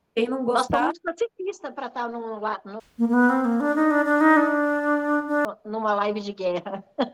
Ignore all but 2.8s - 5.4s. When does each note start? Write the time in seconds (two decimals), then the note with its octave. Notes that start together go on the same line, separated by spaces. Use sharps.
2.98 A#3
3.09 A#3
3.13 B3
3.29 C4
3.45 A#3
3.60 D4
3.76 D#4
3.91 D4
4.05 D4
4.20 D#4
4.36 D4
5.28 D4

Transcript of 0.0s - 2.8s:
Quem não gostar. Nós somos pacifistas para estar numa,